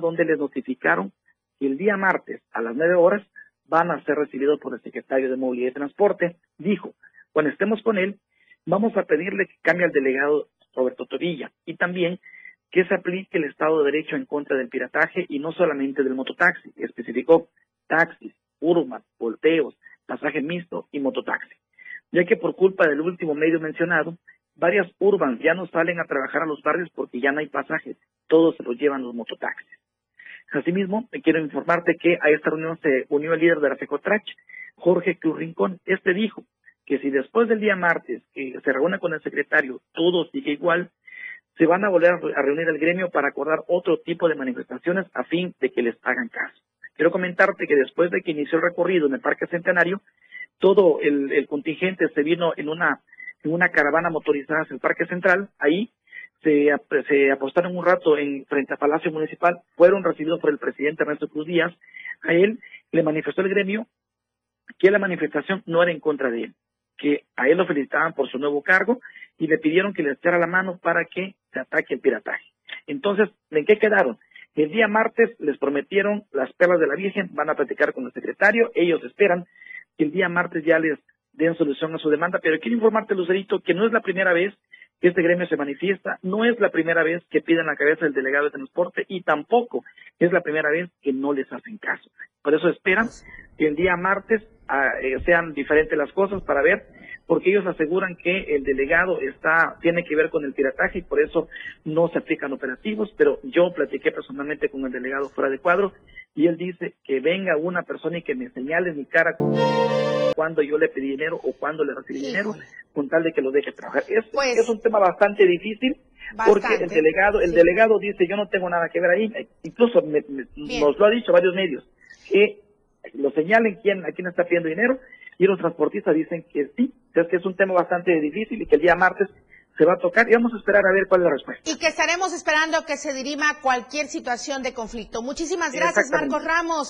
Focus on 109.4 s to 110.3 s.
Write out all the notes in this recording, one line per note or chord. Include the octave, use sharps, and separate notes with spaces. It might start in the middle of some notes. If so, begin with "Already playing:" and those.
Already playing: D3 F3 A3 D4
A#4 C5
C5 D5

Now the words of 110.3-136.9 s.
cuando yo le pedí dinero o cuando le recibí dinero con tal de que lo deje trabajar. Es, pues es un tema bastante difícil porque el delegado el delegado dice yo no tengo nada que ver ahí, incluso nos lo ha dicho varios medios que lo señalen quién a quién está pidiendo dinero y los transportistas dicen que sí, es que es un tema bastante difícil y que el día martes se va a tocar y vamos a esperar a ver cuál es la respuesta. Y que estaremos esperando que se dirima cualquier situación de conflicto. Muchísimas gracias, Marcos Ramos.